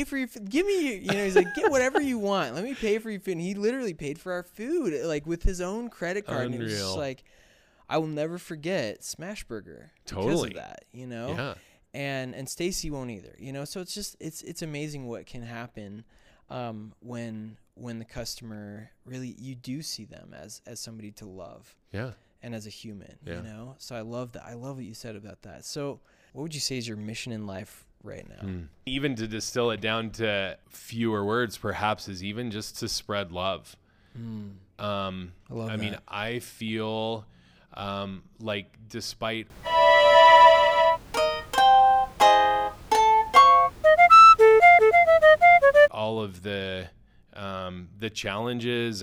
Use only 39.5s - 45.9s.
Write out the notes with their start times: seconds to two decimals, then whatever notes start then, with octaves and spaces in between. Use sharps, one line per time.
39.69 D5 E5 B5
41.14 A#4 D#5
41.53 C5 G5
42.20 E4 G#4 C5 D#5
42.91 A4 A5
43.34 C5 F5 C#6
43.84 D#5
43.97 F5
44.10 E6
44.39 A4
44.61 F5
44.80 A4
44.92 F5
45.06 E5
45.22 D#5
45.41 F5
45.62 C#5
45.74 D5